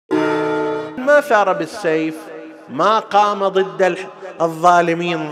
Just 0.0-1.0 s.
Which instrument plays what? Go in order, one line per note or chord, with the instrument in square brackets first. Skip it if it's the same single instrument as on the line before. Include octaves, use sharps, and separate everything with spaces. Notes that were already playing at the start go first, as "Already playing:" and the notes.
[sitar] G2 B2 D#3 [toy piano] D#4 F#4 [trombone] A4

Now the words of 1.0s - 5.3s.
ما ثار بالسيف ما قام ضد الظالمين